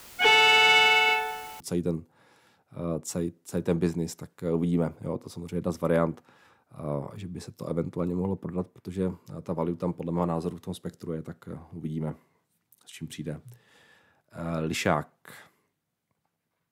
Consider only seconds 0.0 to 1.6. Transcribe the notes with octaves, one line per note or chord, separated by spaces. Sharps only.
A4 F#5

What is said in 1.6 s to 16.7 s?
celý ten, uh, celý, celý ten biznis, tak uvidíme. Jo, to samozřejmě jedna z variant, uh, že by se to eventuálně mohlo prodat, protože ta value tam podle mého názoru v tom spektru je, tak uh, uvidíme, s čím přijde. Uh, Lišák,